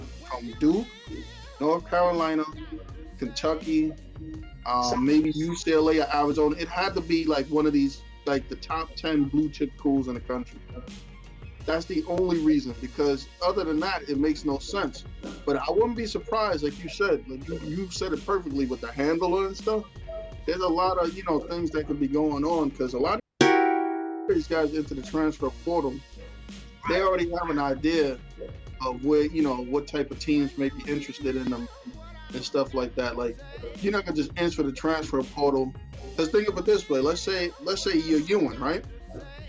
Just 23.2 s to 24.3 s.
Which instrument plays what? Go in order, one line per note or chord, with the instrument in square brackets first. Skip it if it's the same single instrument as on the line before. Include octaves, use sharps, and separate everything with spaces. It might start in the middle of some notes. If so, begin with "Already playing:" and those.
[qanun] E4 F#4 G4 A#4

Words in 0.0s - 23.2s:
from Duke, North Carolina, Kentucky, um, maybe UCLA or Arizona. It had to be like one of these, like the top ten blue chip schools in the country. That's the only reason, because other than that, it makes no sense. But I wouldn't be surprised, like you said, like you, you said it perfectly with the handler and stuff there's a lot of you know things that could be going on because a lot